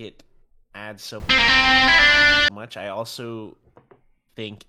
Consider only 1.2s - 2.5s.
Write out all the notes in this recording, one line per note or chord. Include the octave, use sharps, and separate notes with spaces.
C4
A#3
C4
E4
D4